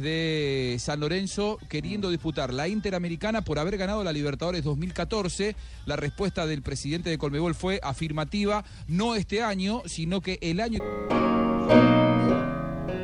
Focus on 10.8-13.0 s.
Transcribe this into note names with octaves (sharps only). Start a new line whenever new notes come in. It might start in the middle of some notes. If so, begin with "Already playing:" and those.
Already playing: G#2 F#3 C#4 G#4
D#2 D#3 F#3 A#3 C#4
B2 F#3 A#3 D#4
E2 C#3 G#3
F#3